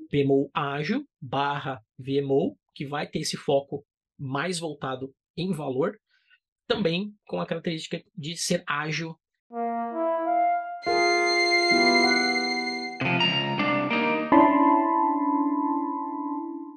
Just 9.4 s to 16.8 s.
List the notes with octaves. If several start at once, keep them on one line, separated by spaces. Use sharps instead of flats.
A#3
E4
F5
F4 G#4 A#4 C7
B3 E4 G4
F#5
C3 F3
C#2 A#5
C2 D4
A#3 D#4
C#4 D4 E4 A5 B5 C6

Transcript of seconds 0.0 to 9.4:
PMO ágil barra VMO, que vai ter esse foco mais voltado em valor, também com a característica de ser ágil